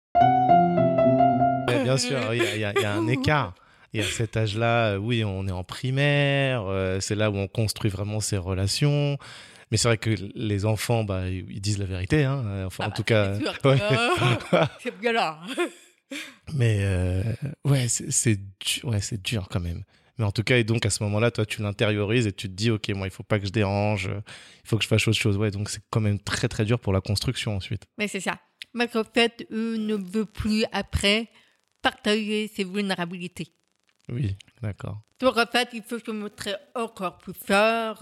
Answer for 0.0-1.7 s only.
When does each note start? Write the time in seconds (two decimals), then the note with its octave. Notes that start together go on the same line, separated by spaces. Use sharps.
0.15 F5
0.21 C3 F#5
0.49 F3 F5
0.77 C3 E5
0.98 E5
1.05 C3
1.19 F5
1.33 C3
1.40 F5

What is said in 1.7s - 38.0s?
Ouais, bien sûr, y y il y a un écart. Et à cet âge-là, euh, oui, on est en primaire, euh, c'est là où on construit vraiment ses relations. Mais c'est vrai que les enfants, bah, ils disent la vérité, hein. Enfin, Ah en bah, tout cas. ouais. Euh, c'est là. Mais euh, ouais, c'est ouais, c'est dur quand même. Mais en tout cas, et donc à ce moment-là, toi, tu l'intériorises et tu te dis, ok, moi, il faut pas que je dérange, il faut que je fasse autre chose. Ouais, donc c'est quand même très très dur pour la construction ensuite. Mais c'est ça. Mais qu'en fait, eux ne veulent plus après partager ses vulnérabilités. Oui, d'accord. Donc en fait, il faut se montrer encore plus fort,